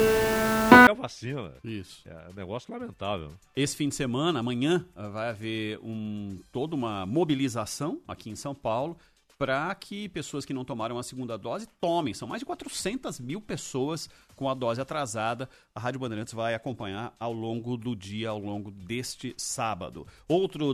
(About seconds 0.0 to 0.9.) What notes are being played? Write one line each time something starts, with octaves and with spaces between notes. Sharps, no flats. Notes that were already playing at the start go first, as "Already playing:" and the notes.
Already playing: A3
B3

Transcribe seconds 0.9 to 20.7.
a vacina. Isso. É um negócio lamentável. Né? Esse fim de semana, amanhã, vai haver um, toda uma mobilização aqui em São Paulo para que pessoas que não tomaram a segunda dose tomem. São mais de 400 mil pessoas com a dose atrasada. A Rádio Bandeirantes vai acompanhar ao longo do dia, ao longo deste sábado. Outro